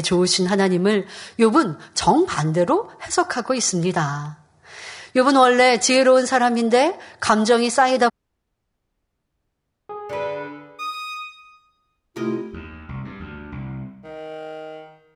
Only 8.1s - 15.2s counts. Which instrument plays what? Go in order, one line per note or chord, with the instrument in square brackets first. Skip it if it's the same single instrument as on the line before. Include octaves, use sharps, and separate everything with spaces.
[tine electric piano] G#4
[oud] D3 B4
[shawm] D#6
[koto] C3 A#4 D#5 [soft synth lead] A3 [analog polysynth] E4 [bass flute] F4
[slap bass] D#2
C2
G2
D2
C2
[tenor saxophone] D#3